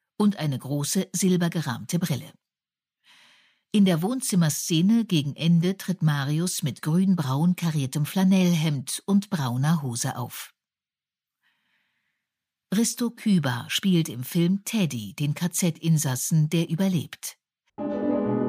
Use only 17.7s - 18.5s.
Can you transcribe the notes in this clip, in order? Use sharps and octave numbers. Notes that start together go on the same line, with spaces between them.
G#3 D4
B3
D4
G#3
B2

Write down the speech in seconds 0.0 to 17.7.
und eine große silbergerahmte Brille. In der Wohnzimmerszene gegen Ende tritt Marius mit grün-braun kariertem Flanellhemd und brauner Hose auf. Risto Küber spielt im Film Teddy, den KZ-Insassen, der überlebt.